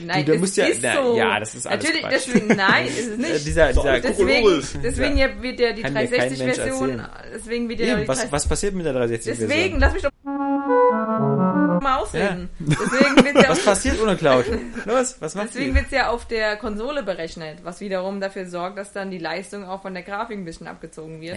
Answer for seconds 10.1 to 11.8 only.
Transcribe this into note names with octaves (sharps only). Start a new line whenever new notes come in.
C#4
C#4
C#4
B4
A3
A3
C#3
F#3
D4
F3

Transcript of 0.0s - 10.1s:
Nein, du, du das musst ja, ist na, so. ja, das ist alles Natürlich, Quatsch. deswegen, nein, ist es nicht. dieser, dieser, deswegen, deswegen ja, wird ja die Kann dir kein Mensch 360-Version, erzählen. deswegen wird ja die was, 360 was passiert mit der 360 Deswegen, lass mich doch